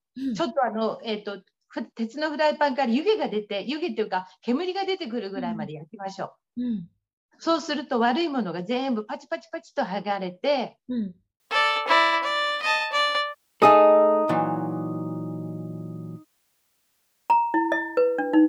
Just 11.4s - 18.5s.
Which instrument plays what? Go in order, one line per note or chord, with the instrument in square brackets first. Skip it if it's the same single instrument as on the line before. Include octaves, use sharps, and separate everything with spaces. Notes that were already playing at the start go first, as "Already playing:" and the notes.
[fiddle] A4 D5
E4 D5
D5
D#5 A5
D5
[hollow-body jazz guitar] A3 G#4 A4 [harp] D#4 D#6
[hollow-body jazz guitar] A#2 E3 F#3
[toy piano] A#5
E4
D#5
B4
D4
D#4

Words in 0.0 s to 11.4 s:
うんちょっとあの、えっ、と、ふ鉄のフライパンから湯気が出て、湯気っていうか煙が出てくるぐらいまで焼きましょう。うん。そうすると悪いものが全部パチパチパチと剥がれて、うん。